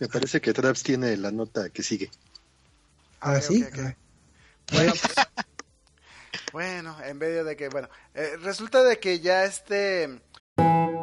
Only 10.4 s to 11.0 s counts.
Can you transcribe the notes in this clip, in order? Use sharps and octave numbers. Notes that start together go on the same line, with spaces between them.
E3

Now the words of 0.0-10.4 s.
me parece que Traps tiene la nota que sigue. Ah, sí. Ah, Bueno, pues, bueno, en medio de que, bueno, eh, resulta de que ya este,